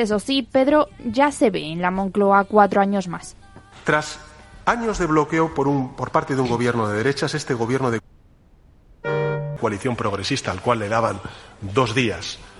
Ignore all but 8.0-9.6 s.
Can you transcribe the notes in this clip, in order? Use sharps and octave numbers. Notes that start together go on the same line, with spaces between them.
G#2 D3 G3 A#4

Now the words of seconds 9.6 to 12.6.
coalición progresista, al cual le daban dos días,